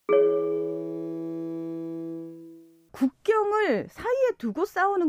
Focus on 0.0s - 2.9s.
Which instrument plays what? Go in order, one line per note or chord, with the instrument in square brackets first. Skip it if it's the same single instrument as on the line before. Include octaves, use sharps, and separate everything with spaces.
[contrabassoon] E3 [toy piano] G#4 C#5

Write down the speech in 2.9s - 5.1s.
국경을 사이에 두고 싸우는